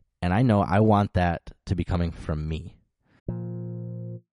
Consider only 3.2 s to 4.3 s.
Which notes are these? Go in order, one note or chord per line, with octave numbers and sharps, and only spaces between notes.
A#2 F3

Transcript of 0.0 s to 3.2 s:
And I know I want that to be coming from me.